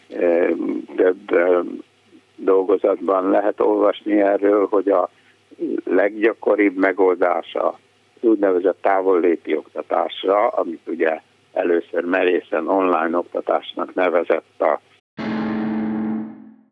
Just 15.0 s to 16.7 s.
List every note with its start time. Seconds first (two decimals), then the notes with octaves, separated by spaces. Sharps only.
15.19 A3 C4 C#4 D#4 E4 G#4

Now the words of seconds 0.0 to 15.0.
több dolgozatban lehet olvasni erről, hogy a leggyakoribb megoldása az úgynevezett távolléti oktatásra, amit ugye először merészen online oktatásnak nevezett a